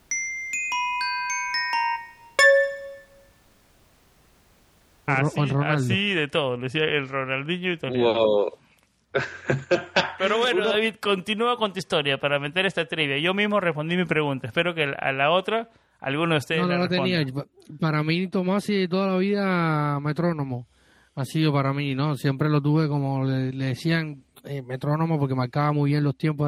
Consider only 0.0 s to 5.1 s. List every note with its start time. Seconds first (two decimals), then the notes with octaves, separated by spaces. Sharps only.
0.11 C7
0.53 D#7
0.72 B5
1.01 G6
1.30 C#7
1.54 A#6
1.73 A#5
2.39 C#5 A6